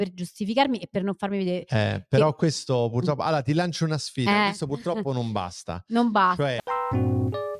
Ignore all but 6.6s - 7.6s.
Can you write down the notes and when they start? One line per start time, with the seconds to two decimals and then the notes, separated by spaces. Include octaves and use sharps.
6.67 B4 G5 A#5 C6 E6
6.91 G2 A#2 C4 D4 F#4
7.32 G#4 D5